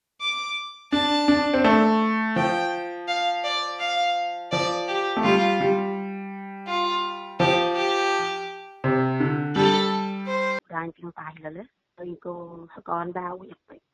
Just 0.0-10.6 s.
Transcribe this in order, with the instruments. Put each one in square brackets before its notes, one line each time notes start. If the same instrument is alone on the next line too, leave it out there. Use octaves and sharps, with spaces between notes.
[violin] D6
[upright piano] D4 [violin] A5
[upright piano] D4
C4
A3
[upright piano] F3 [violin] G5
[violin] F5
D5
F5
[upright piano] F3 [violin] D5
[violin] G4
[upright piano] A3
[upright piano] G3 [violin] F4
[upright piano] G3
[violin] F4
[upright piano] F3 [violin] G4
[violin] G4
[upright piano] C3
D3
[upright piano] G3 [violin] A4
[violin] C5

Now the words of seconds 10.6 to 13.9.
ដានជាងតៃលលេហើយក៏សកនដៅយកទៅ